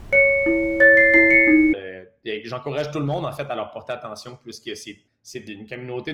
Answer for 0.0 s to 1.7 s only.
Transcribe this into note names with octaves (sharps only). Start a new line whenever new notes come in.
C#5 C#7
E4
C#5 A6
C7
E4 C7
C#7
D#4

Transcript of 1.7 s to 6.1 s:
Euh, j'encourage tout le monde en fait à leur porter attention puisque c'est une communauté